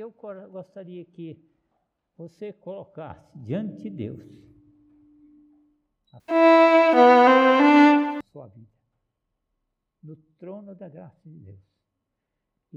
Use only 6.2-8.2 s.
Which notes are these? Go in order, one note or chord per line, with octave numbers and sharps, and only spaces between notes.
E4
B3
C4
D4